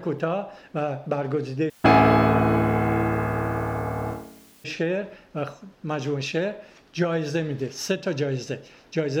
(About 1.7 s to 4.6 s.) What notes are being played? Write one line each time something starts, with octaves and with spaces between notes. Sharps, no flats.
D1 A1 E4 F#5 G#5